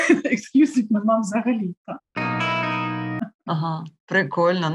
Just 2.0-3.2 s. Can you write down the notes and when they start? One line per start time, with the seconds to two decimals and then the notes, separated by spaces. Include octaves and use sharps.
2.16 B1 B2 A#3 D#4
2.40 E4
2.63 D#4